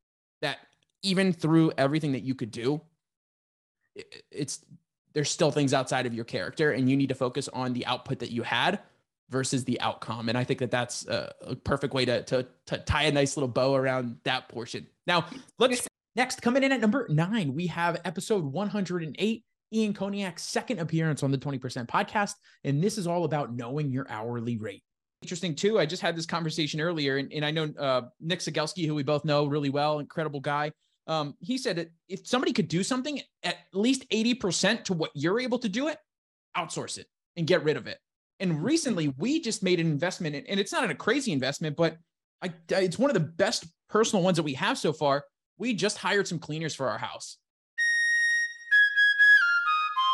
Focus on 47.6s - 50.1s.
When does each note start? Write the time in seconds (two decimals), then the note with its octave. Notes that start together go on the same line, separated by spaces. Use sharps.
47.78 A#6
48.71 G#6
48.95 G#6
49.19 G#6
49.37 G6
49.41 F6
49.65 D#6
49.96 C6